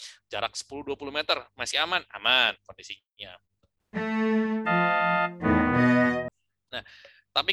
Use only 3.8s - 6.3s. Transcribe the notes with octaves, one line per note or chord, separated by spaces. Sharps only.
A3
F3 D#5 F5 A5
E2 A2 D#3 B3
B2 D#5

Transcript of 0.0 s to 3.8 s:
Jarak 10 20 meter masih aman, aman kondisinya.